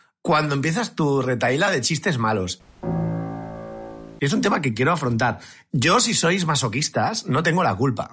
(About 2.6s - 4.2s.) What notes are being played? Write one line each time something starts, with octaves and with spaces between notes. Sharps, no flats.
A1